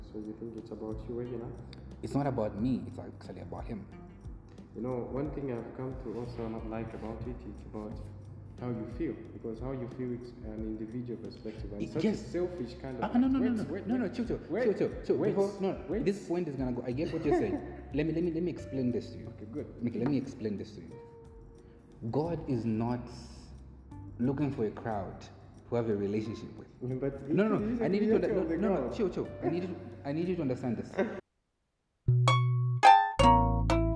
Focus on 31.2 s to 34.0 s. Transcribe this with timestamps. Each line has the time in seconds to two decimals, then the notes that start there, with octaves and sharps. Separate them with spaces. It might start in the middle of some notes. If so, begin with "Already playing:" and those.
32.08 B2
32.28 C#6
32.83 G#4 G5 A5
33.19 A1 A#3 B3 C#5
33.70 E4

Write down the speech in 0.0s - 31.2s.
So you think it's about you waking up? It's not about me. It's actually about Him. You know, one thing I've come to also not like about it, it's about how you feel. Because how you feel is an individual perspective. And such yes. a selfish kind of Ah, no, no, no, Wait, no, wait, no, no, wait. chill, chill, Wait, chill, chill, chill. wait, Before, no, wait. this point is gonna go. I get what you're saying. let me, let me, let me explain this to you. Okay, good. Okay, let me explain this to you. God is not looking for a crowd to have a relationship with. But No, no, no. I need you to no, no, no, chill, chill. I need you, I need you to understand this.